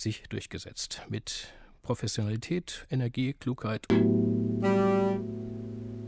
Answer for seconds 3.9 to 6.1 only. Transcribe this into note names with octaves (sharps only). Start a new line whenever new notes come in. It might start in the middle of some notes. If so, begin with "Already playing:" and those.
Already playing: A2 F#3 B3 E4 G4
G3